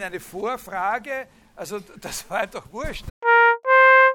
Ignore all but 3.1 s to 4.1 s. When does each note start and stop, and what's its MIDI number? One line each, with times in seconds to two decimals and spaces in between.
3.25 3.51 70
3.68 4.08 72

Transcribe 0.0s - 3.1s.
eine Vorfrage. Also das war einfach wurscht.